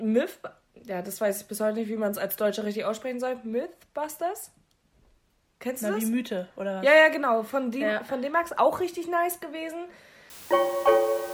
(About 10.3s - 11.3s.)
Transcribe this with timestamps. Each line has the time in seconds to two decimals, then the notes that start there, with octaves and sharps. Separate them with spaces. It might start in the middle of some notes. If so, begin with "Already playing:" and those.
10.51 F4 C#5 G5 C#6
10.85 F4 A4 C#5 G5 C#6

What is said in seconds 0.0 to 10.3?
Myth. Ja, das weiß ich bis heute nicht, wie man es als Deutscher richtig aussprechen soll. Mythbusters? Kennst du Na, das? wie Mythe, oder was? Ja, ja, genau. Von dem, Ja. von dem Max auch richtig nice gewesen.